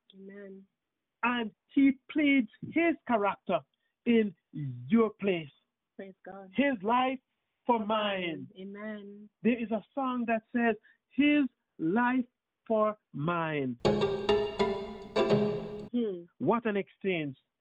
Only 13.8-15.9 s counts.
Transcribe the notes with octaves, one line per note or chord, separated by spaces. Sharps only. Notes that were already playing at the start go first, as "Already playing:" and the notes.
G#2 D3 F3 F#4 C#5 G#5
G4 A#4
G#4 A4 E5 A#5
G3 A3 F5 B5
A3 A#3 C4 E4 F4 G4
A1 E2 C#3 G#3